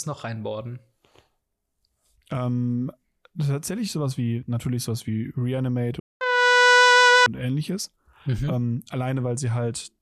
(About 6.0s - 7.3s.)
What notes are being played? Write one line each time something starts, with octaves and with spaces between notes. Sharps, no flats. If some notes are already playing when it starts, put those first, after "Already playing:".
B4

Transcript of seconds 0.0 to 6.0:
das noch reinborden? Ähm, tatsächlich sowas wie, natürlich sowas wie Reanimate